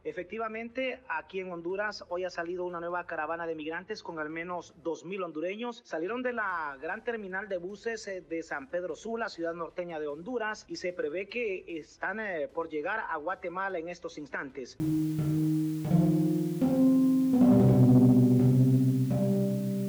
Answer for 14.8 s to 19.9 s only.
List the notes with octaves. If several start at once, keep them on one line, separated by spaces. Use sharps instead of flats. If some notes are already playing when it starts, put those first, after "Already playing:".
Already playing: D#3
D#3
D#3
F3
C4
B3
G3
B2
C3
B2
C3
G3